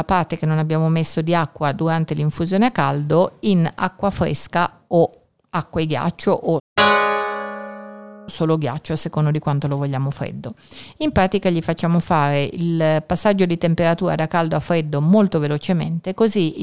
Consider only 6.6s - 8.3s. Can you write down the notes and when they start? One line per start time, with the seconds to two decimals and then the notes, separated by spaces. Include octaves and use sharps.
6.78 G#3 B4 C#5 D5 F#5